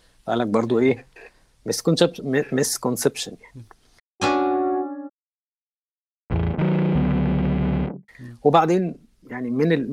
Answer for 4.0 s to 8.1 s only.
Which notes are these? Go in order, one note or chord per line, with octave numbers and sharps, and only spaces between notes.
C#4 D4 F#4 G#5
A1 E2
D#3 F#3
C#2 D3 F#3 B3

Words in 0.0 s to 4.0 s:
قال لك برضو إيه؟ misconception يعني.